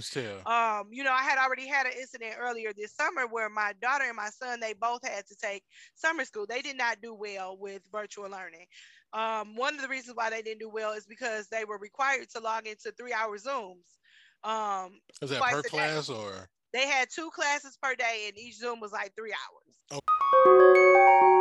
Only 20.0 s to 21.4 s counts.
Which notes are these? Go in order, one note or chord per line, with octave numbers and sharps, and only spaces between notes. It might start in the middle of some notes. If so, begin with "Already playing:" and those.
D#6
C#6
C5
F#4
C#5
C#7
G5
A#5
F#4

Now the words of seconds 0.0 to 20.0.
Tell. Um, you know, I had already had an incident earlier this summer where my daughter and my son they both had to take summer school. They did not do well with virtual learning. Um, one of the reasons why they didn't do well is because they were required to log into three-hour Zooms. Um, Is that per a day. class or they had two classes per day, and each Zoom was like three hours.